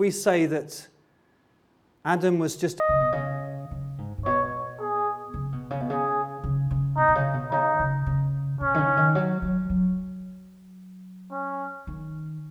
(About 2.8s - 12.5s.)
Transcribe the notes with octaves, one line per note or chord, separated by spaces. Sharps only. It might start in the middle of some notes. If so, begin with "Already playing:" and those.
Already playing: D#5
C#3
B2
C#3
C#3
G#2
G#2
B2 C#5
G#4
C#3
B2
C#3
B2
C#3 G#4
C#3
C#3
B2 D#4
B2
C#3
B2
C#3 D#4
C#3
C#3
B2 C#4
D#3
C#3
D#3
F#3
F#3
F#3
C#4
D#3